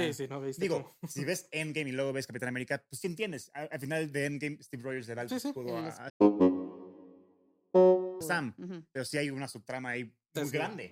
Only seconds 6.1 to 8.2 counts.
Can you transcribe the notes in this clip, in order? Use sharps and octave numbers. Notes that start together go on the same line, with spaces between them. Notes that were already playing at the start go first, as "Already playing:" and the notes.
G#2
F#2
F#3